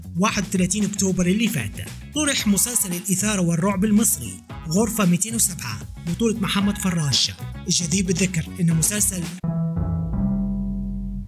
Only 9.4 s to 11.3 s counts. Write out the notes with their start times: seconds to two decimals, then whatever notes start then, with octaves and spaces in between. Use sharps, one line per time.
9.44 E3
9.76 A#1 F2 E3
10.13 F#1 C3 G3